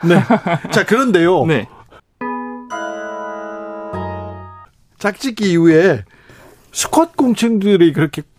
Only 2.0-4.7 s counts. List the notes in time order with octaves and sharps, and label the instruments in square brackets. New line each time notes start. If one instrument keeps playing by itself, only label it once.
[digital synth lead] B3 [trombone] G#4
[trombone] A2 [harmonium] G#3 [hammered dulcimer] E4 D#5 F5 [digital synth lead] F#6
[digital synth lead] F#2 [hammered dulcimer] D#5 G#5 A#5